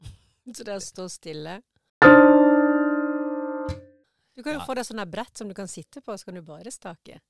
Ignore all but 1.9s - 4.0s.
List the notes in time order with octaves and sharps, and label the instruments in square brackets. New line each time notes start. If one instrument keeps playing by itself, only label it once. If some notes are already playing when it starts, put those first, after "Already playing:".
[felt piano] D4 D#4 C5 D#6 F6 A6